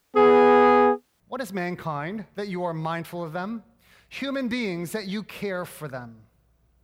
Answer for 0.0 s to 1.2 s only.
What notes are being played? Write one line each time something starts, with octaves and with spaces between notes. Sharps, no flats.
B3 G#4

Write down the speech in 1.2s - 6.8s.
what is mankind that you are mindful of them? Human beings that you care for them.